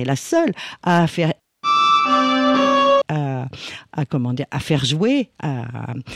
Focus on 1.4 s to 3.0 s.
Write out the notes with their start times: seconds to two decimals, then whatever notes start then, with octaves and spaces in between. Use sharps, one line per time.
1.64 D6 E6
2.07 C4 D5
2.55 C#5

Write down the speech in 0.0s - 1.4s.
et la seule à faire,